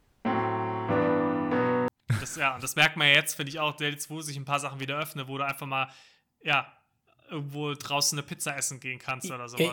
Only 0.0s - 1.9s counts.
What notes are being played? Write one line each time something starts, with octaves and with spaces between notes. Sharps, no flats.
A2 F#3 C4
G2 E3 G3 B3 D4
B2 F#3 B3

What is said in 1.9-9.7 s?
Das, ja, und das merkt man ja jetzt, finde ich auch, jetzt, wo sich ein paar Sachen wieder öffnen, wo du einfach mal, ja, irgendwo draußen eine Pizza essen gehen kannst oder sowas.